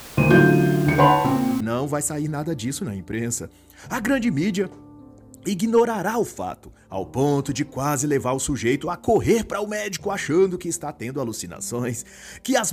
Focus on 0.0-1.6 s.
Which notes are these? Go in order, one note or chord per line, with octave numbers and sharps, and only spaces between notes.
D#2 A#2 C5 D#7
A1 D3 F#3 F4 G6
D#2 D3 C#7
B4 C#5 F#5 A5 B5 C6
A#2 C4